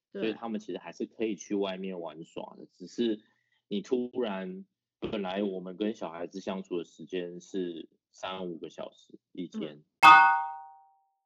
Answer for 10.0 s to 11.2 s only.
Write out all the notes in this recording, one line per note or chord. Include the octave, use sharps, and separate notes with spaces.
G5 A#5 C#6 D#6 F#6